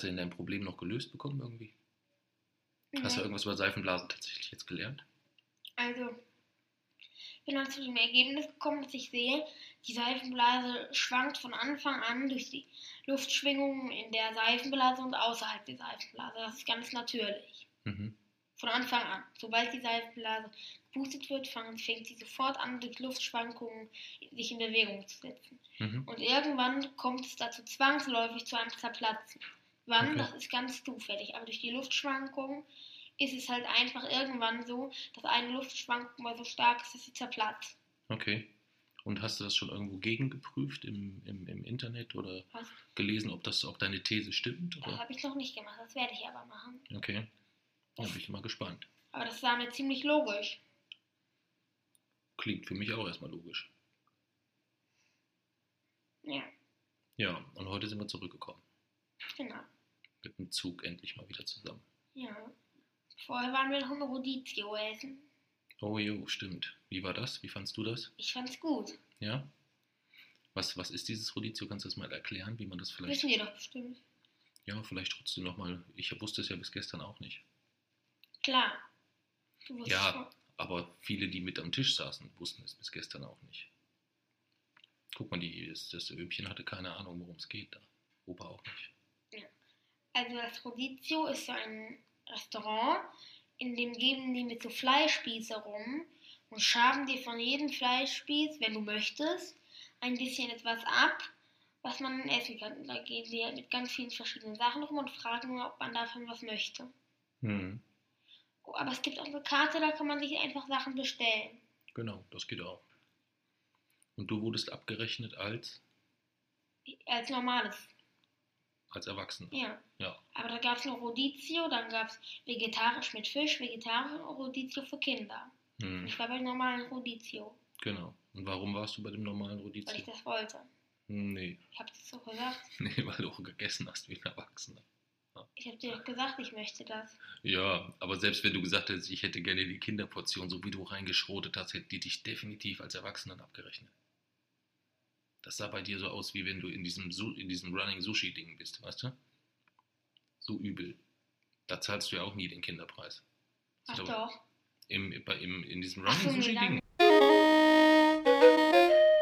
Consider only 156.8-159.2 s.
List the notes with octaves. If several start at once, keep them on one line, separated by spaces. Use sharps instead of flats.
F4 G#4
D#4
C#4
D#4
C#4 B4
D#4 B4
D#4
F4 C#5
D#5